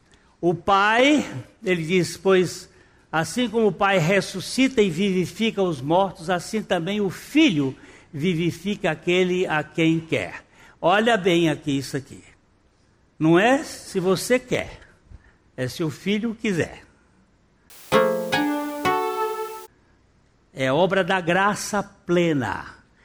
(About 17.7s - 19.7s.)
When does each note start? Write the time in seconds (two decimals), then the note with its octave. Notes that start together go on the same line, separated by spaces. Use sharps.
17.92 F3 A3 A#3
18.32 D4 F#5 G#5 A#5
18.85 F#4 A4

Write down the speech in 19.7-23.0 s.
É obra da graça plena.